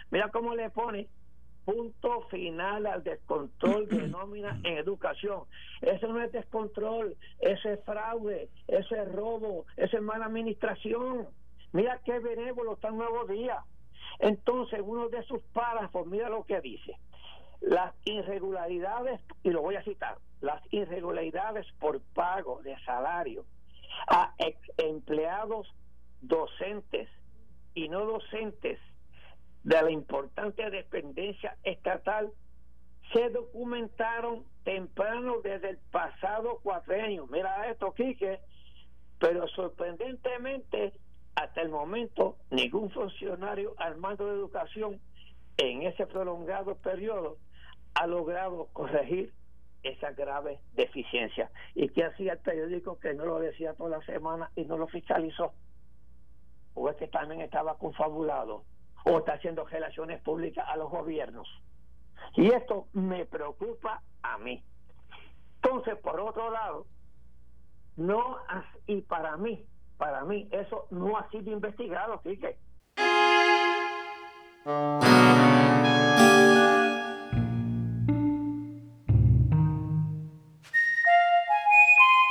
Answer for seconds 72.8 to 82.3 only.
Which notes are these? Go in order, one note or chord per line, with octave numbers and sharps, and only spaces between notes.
F4 G#4
D3
B2 F#3 G#3 A#3 B3
C#3
G#5
A#3 G4
D4
A#1 A#2
D4
C#2 G#2 B2
D#3
A#6
F5
G#5
D#7
C6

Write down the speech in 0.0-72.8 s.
Mira cómo le pone punto final al descontrol de nóminas en educación. Eso no es descontrol, eso es fraude, eso es robo, eso es mala administración. Mira qué benévolo está el nuevo día. Entonces, uno de sus párrafos, mira lo que dice. Las irregularidades, y lo voy a citar, las irregularidades por pago de salario a ex empleados docentes y no docentes de la importante dependencia estatal se documentaron temprano desde el pasado cuatrenio. Mira esto, Quique, pero sorprendentemente, hasta el momento, ningún funcionario al mando de educación en ese prolongado periodo ha logrado corregir esa grave deficiencia. ¿Y qué hacía el periódico que no lo decía toda la semana y no lo fiscalizó? o es que también estaba confabulado o está haciendo relaciones públicas a los gobiernos. Y esto me preocupa a mí. Entonces, por otro lado, no y para mí, para mí eso no ha sido investigado, fíjate,